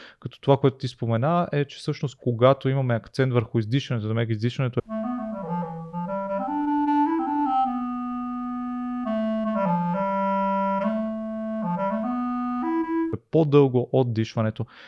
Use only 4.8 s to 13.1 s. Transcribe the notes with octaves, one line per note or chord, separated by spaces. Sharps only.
A3
B3
A3
G3
E3
F3
E3
F3
G3
G3
C4
D4
D4
D4
E4
C4
D4
C4
B3
A3
A3
G3
F3
G3
G3
A3
F3
G3
A3
B3
E4
E4